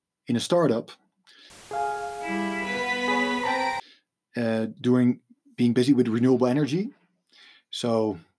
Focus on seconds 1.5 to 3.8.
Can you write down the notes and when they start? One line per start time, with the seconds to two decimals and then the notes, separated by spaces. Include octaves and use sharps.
1.71 G#4 F5 G#5
2.22 G3 E4
2.65 B3 B4 B5 B6
3.08 G#4 C#5
3.43 C4 G5 A5 A#5 A#6 D7